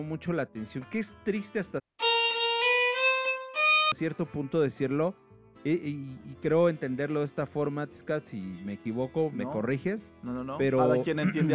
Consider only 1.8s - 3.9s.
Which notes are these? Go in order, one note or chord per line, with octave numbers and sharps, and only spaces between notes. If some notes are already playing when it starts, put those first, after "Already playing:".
A#4
A#4
B4
C5
D#5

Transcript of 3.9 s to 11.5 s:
cierto punto decirlo, y, y- y creo entenderlo de esta forma, Tizca, si me equivoco, me No. corriges. No, no, no. Pero- Cada quien entiende